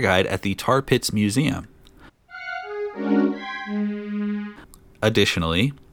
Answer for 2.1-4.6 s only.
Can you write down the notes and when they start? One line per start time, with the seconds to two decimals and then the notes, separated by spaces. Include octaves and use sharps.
2.27 F5 F#5 F6 F#6
2.61 G#4
2.92 G#3 C#4 D4 F#4 A#4
3.30 G5 C6 G#6 B6
3.64 G#3